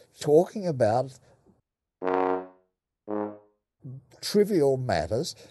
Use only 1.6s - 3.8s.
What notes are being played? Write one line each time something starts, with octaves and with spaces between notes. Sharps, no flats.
F#2
G#2